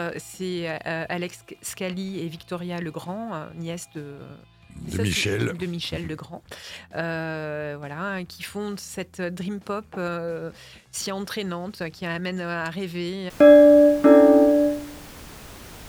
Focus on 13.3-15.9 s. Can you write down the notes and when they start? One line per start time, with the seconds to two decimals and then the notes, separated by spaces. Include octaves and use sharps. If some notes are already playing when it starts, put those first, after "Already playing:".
13.40 D4 D5
14.04 C#4 D4 E4 A4 D5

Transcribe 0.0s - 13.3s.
Euh, C'est euh, Alex Scali et Victoria Legrand, euh, nièce de, De ça, Michel. De Michel Legrand. Euh, voilà, qui font cette dream pop euh, si entraînante, qui amène à rêver.